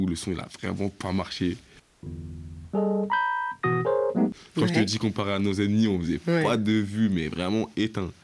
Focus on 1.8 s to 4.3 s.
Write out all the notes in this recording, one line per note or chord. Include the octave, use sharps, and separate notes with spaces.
G1 E2
G3 G#4 A4 D#5
A#5 B5 G6
G#1 B2 E3 F#4 D#6 A#6
G#4 A#4 C5 C#5
F#3 G#3 A3 B3 D#4 G4